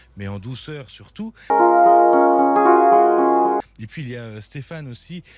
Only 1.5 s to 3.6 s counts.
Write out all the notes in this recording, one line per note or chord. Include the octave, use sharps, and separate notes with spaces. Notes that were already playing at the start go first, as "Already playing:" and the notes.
Already playing: G#3 C#4 A#4 D#5
F4
G#3
C#4
C#4
G#4
F4 F#4
G#3
C#4
G#3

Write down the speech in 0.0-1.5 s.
mais en douceur surtout.